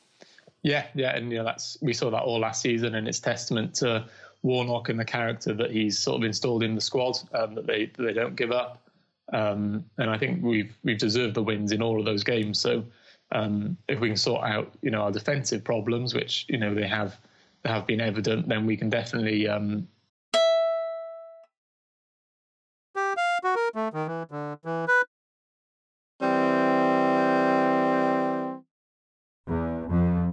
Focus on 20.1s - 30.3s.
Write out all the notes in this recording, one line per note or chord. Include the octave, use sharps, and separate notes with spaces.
E5
G4
F5
F#4
A#4
A3
D#3
E3
D3
E3
B4
E3 G3 C4
E2
F2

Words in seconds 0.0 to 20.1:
Yeah, yeah, and you know that's we saw that all last season, and it's testament to Warnock and the character that he's sort of installed in the squad. Um, that they they don't give up. Um, and I think we've we've deserved the wins in all of those games. So um, if we can sort out you know our defensive problems, which you know they have they have been evident, then we can definitely um,